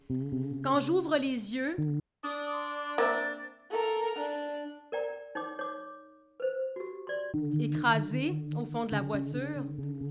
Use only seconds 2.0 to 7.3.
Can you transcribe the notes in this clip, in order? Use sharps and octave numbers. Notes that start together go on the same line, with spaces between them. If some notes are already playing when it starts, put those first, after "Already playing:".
D4 D#6
C6
A#3 C4 E5 A6
A4 A#4
D4
A#4 D5 G5 A#5
D#4 C#5 G5 D6
C#5 D6
B4 C5
F#4 G4
D5 C6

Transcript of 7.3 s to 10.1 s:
écrasés au fond de la voiture,